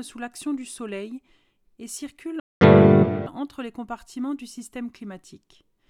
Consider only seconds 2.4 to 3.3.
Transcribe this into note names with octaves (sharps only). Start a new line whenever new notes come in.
G2 A#2 D3 G3 A3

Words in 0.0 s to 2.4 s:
sous l'action du Soleil et circule